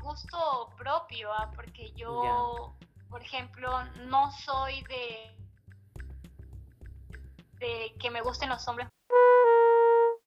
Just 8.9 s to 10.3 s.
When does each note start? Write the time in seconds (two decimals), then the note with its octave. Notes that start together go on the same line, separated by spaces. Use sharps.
9.12 B4
9.44 A#4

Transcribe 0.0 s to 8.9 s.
gusto propio, ¿ah? porque yo, por ejemplo, no soy de de que me gusten los hombres